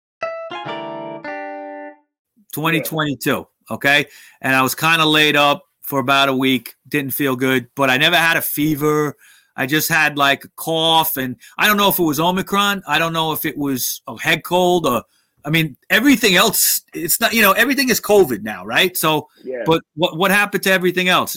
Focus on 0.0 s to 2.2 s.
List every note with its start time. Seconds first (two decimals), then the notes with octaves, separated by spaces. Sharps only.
0.23 E5
0.51 F4 F5 G#5
0.65 D3 E3 G3 A3 A#4 D5
1.24 D4 G4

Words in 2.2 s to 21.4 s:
2022. Okay. And I was kind of laid up for about a week, didn't feel good, but I never had a fever. I just had like a cough, and I don't know if it was Omicron. I don't know if it was a head cold or, I mean, everything else. It's not, you know, everything is COVID now, right? So, Yeah. but what what happened to everything else?